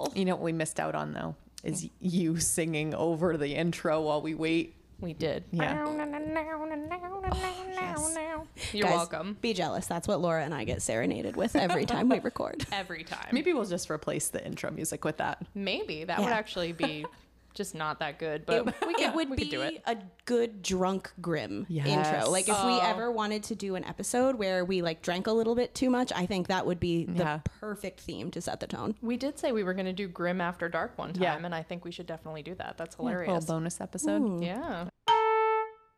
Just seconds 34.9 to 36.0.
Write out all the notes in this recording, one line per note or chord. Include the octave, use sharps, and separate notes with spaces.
A4 A#5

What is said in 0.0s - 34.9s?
You know what we missed out on though is you singing over the intro while we wait. We did. Yeah. You're Guys, welcome. Be jealous. That's what Laura and I get serenaded with every time we record. Every time. Maybe we'll just replace the intro music with that. Maybe that would actually be just not that good, but It, we, could, it would we be it. a good drunk grim Yes. intro. Like if we Oh. ever wanted to do an episode where we like drank a little bit too much, I think that would be the Yeah. perfect theme to set the tone. We did say we were going to do Grim After Dark one time, Yeah. and I think we should definitely do that. That's hilarious. A little bonus episode. yeah.